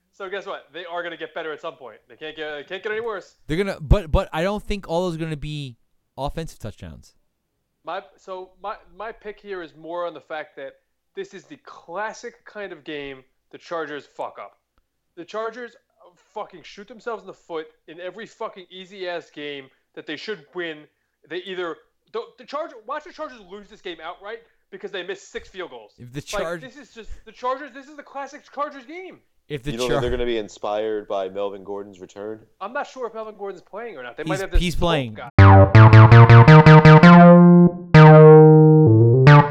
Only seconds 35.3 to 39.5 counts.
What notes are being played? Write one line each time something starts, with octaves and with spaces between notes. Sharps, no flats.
G2
A2
A2
A#2
A#2
D#3
D#3
D#3
F3
D#3
A2
A#2
C3
D3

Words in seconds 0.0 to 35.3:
So guess what? They are going to get better at some point. They can't get. They can't get any worse. They're gonna, but but I don't think all those are gonna be offensive touchdowns. My so my my pick here is more on the fact that this is the classic kind of game the Chargers fuck up. The Chargers fucking shoot themselves in the foot in every fucking easy ass game that they should win. They either the, the Charger watch the Chargers lose this game outright because they missed six field goals. If the Like, this is just the Chargers. This is the classic Chargers game. If the you don't Char- think they're going to be inspired by Melvin Gordon's return? I'm not sure if Melvin Gordon's playing or not. They might he's, have this he's playing guy.